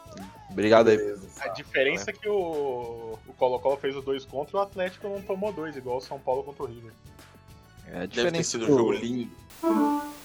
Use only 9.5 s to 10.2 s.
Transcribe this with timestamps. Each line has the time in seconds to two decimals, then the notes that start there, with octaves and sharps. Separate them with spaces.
9.63 E4
9.69 A3
9.76 D4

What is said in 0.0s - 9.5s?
Obrigado aí. Beleza. A diferença é que o, Colo-Colo fez os dois contra e o Atlético não tomou dois, igual o São Paulo contra o River. É a Deve ter diferença sido um do- jogo lindo.